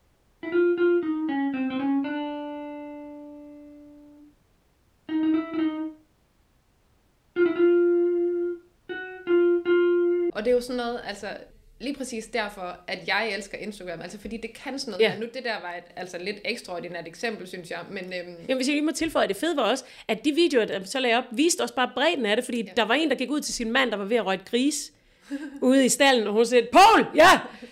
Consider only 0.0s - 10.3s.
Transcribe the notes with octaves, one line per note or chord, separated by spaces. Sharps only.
E4
F4
F4
D#4
C#4
C4
C4
C#4
D4
D#4
D#4
E4
E4
D#4
F4
E4
F4
F#4
F4
F4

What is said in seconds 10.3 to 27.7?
Og det er jo sådan noget, altså lige præcis derfor, at jeg elsker Instagram. Altså fordi det kan sådan noget. Ja. Nu det der var et altså lidt ekstraordinært eksempel, synes jeg. Men, øhm... Jamen, hvis jeg lige må tilføje, det fede var også, at de videoer, der så lagde op, viste også bare bredden af det. Fordi ja. der var en, der gik ud til sin mand, der var ved at røge et gris ude i stallen, og hun sagde, Paul, ja,